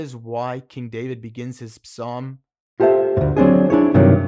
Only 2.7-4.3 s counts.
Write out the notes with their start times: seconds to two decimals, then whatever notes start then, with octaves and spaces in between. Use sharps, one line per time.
2.80 F4 G4 A4 C5 E5
3.17 D2 G#2
3.37 F#3 C4 D4 G#4
3.70 D4 E4 G#4 C#5
3.94 G2 C3 D#3 F#3